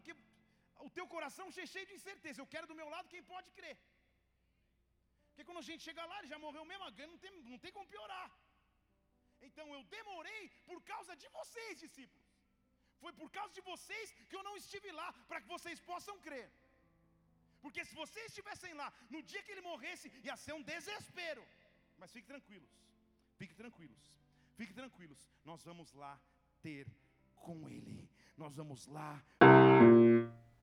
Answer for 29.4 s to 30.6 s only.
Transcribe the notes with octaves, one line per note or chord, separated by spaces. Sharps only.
C2 C3
A#2